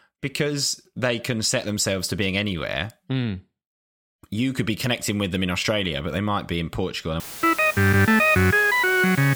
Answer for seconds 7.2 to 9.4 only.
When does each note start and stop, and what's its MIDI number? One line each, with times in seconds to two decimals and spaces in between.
7.43 7.53 64
7.59 7.70 75
7.77 7.93 43
7.94 8.04 43
8.08 8.19 57
8.20 8.34 75
8.36 8.50 42
8.53 8.71 68
8.72 8.83 83
8.83 9.03 66
9.04 9.15 54
9.18 9.33 49